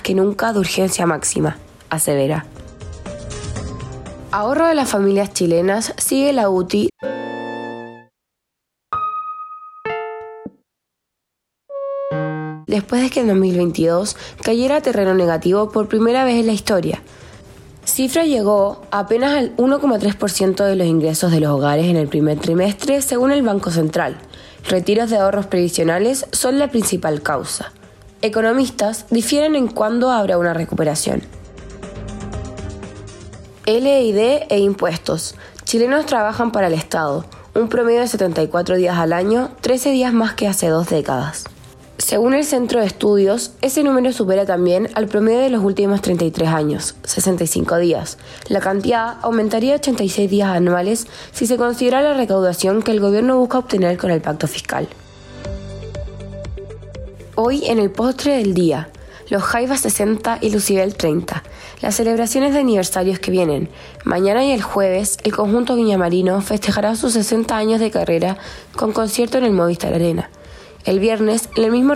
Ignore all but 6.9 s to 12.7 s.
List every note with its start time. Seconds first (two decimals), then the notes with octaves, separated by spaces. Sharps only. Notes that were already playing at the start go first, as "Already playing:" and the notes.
7.03 A#2 A3 B3 C#4 C5 C#5 A5
8.93 D#6
9.85 A4 F5
11.71 C#5
12.11 D#3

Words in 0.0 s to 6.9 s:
que nunca de urgencia máxima, asevera. Ahorro de las familias chilenas sigue la UTI